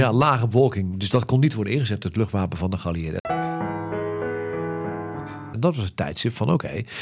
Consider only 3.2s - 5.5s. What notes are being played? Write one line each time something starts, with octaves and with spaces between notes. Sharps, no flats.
E5
E3 F#5
G#2
G#3
B3
E3
G#2
D3